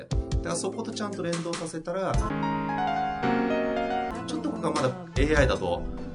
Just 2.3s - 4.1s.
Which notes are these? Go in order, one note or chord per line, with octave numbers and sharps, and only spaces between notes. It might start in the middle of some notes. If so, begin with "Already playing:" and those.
Already playing: D#3 G#3 C#4
A#5
G#5
F#5
F5
F#5
C3 F#3 A#3 C#4 F#5
D#5
F5
F#5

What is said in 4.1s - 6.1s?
ちょっとここはまだ AI だと、